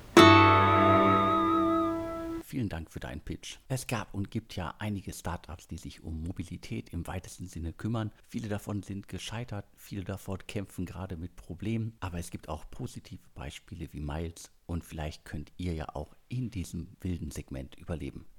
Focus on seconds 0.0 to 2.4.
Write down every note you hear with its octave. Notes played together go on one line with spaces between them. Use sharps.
G2 E4 F#4 A4 D#6